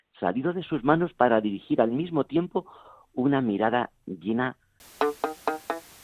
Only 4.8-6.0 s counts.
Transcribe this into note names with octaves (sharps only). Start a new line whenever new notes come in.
D3
D#3
D#3
E3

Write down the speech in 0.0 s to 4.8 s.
salido de sus manos para dirigir al mismo tiempo una mirada llena